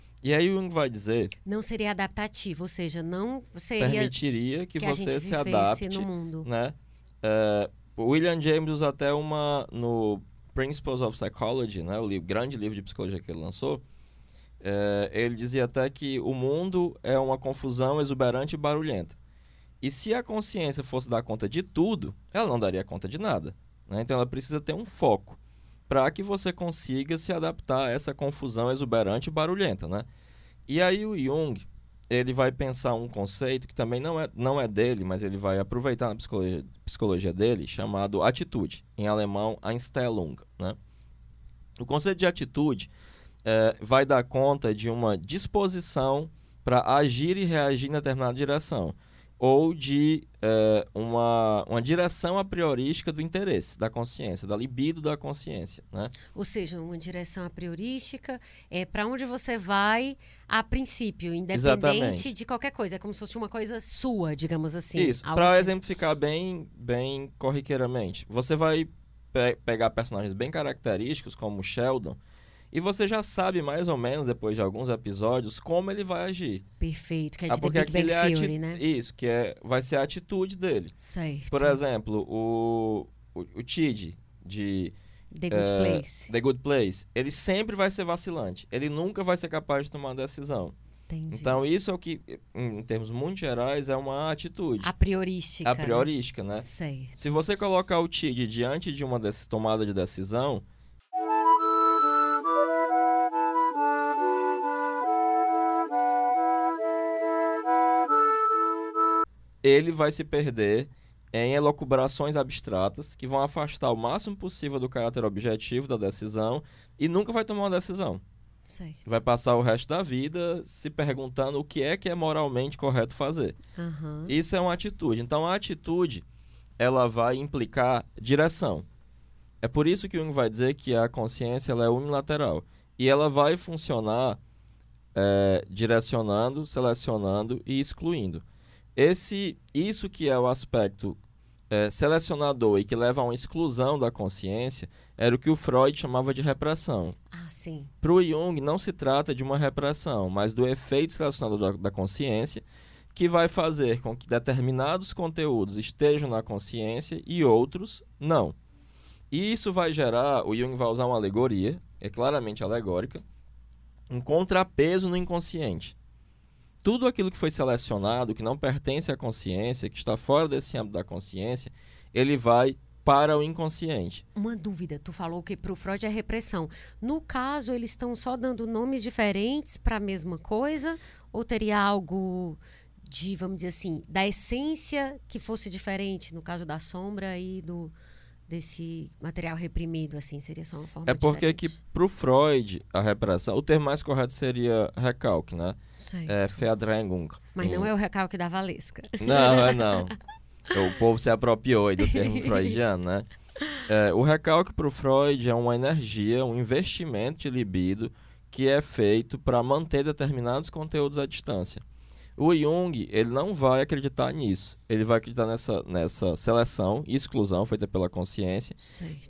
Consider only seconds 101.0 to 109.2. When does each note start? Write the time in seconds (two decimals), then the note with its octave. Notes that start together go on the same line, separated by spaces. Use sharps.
101.13 E4 A4 F#5
101.28 A5
101.42 B5
101.56 E4 A4 E6
102.00 D4 A4
102.43 E4 B4 D6
102.54 D5
102.64 E5
102.87 E4 B4 F#5
103.30 E4 B4 A5
103.51 B5
103.72 D4 A4 A5
104.16 D4 F#4 B4
104.60 D4 B4
105.02 E4 A4 F#5
105.46 E4 A4
105.89 D4 B4 F#5
106.33 E4 B4
106.76 E4 A4 E5
107.19 E4 A4
107.62 E4 B4 F#5
108.06 D4 A4 E6
108.49 E4 A4
108.92 E4 A4 E6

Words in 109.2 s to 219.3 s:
ele vai se perder em elocubrações abstratas que vão afastar o máximo possível do caráter objetivo da decisão e nunca vai tomar uma decisão. Certo. Vai passar o resto da vida se perguntando o que é que é moralmente correto fazer. Uhum. Isso é uma atitude. Então a atitude ela vai implicar direção. É por isso que Jung vai dizer que a consciência ela é unilateral e ela vai funcionar é, direcionando, selecionando e excluindo. Esse, isso que é o aspecto é, selecionador e que leva a uma exclusão da consciência era o que o Freud chamava de repressão. Ah, sim. Para o Jung não se trata de uma repressão, mas do efeito selecionador da, da consciência que vai fazer com que determinados conteúdos estejam na consciência e outros não. E isso vai gerar, o Jung vai usar uma alegoria, é claramente alegórica, um contrapeso no inconsciente. Tudo aquilo que foi selecionado, que não pertence à consciência, que está fora desse âmbito da consciência, ele vai para o inconsciente. Uma dúvida, tu falou que para o Freud é repressão. No caso, eles estão só dando nomes diferentes para a mesma coisa? Ou teria algo de, vamos dizer assim, da essência que fosse diferente, no caso da sombra e do desse material reprimido, assim, seria só uma forma É porque diferente. que para o Freud, a repressão, o termo mais correto seria recalque, né? Certo. É Verdrängung. Mas não Em- é o recalque da Valesca. Não, é não. O povo se apropriou aí do termo freudiano, né? É, o recalque para o Freud é uma energia, um investimento de libido que é feito para manter determinados conteúdos à distância. O Jung, ele não vai acreditar nisso. Ele vai acreditar nessa, nessa seleção e exclusão feita pela consciência Certo.